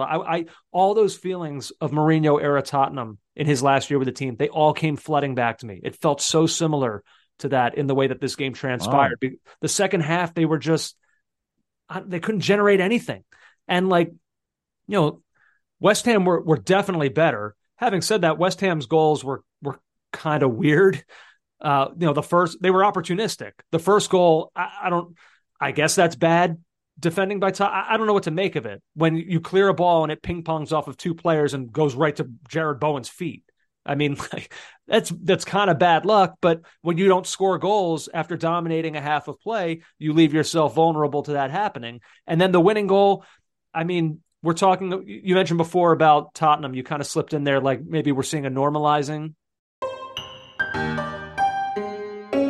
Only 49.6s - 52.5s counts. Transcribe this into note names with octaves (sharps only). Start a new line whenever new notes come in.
C5
F#7
G6
D#2
D5
G5
G#3
C#4